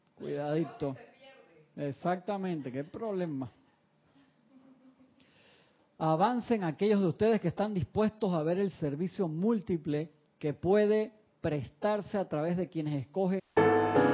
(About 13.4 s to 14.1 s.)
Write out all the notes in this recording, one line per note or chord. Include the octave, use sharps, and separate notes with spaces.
G#1 G#2 E3 B3 A4
C#3 E3 B3 D4 G#4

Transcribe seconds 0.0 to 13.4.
Cuidadito. Exactamente, qué problema. Avancen aquellos de ustedes que están dispuestos a ver el servicio múltiple que puede prestarse a través de quienes escogen